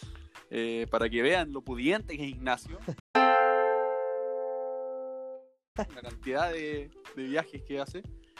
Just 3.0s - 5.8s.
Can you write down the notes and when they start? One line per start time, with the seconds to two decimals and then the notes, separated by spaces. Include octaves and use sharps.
3.15 C4 A4 F5 G5